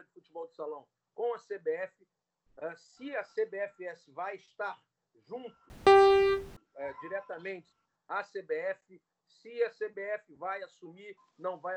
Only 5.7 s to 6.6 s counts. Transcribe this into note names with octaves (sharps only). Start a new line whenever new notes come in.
G4